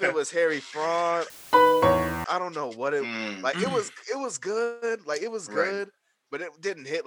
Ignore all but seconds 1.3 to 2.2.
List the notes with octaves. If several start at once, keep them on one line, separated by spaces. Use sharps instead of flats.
D#3 B4 B5
E2 C#5 C#6